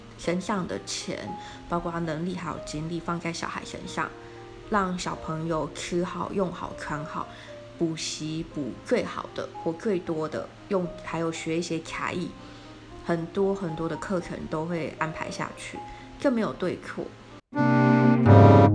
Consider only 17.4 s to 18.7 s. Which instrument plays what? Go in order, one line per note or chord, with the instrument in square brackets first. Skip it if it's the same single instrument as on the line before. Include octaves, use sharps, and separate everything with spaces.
[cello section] C3 A#3 [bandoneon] D4
[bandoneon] F2 C#3 G3 [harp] G#2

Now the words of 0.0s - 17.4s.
身上的钱，包括能力还有精力放在小孩身上，让小朋友吃好、用好、穿好，补习补最好的或最多的，用还有学一些才艺，很多很多的课程都会安排下去，这没有对错，